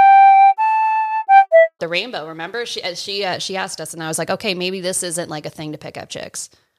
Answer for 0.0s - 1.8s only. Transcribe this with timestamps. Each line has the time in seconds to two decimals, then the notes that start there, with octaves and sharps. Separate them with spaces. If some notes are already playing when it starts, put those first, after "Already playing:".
Already playing: G5
0.57 A5
1.28 G5
1.52 E5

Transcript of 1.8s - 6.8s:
the Rainbow, remember she she uh, she asked us, and I was like, okay, maybe this isn't like a thing to pick up chicks.